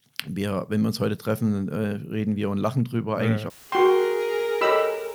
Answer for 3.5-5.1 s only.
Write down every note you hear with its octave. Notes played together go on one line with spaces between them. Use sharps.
F#4 G#4 A#4 G5 C6
G4 A4 C#5 D#5 B5 E6